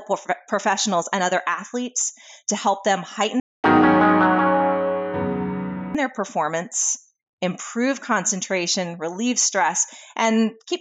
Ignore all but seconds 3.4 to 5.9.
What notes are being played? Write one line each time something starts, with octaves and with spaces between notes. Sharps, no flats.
G#2 D#3 F#3 B3 D#4 F#4
C#4
G#3
F#3
C#4
E2 C#3 F#3 B3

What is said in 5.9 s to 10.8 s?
their performance, improve concentration, relieve stress, and keep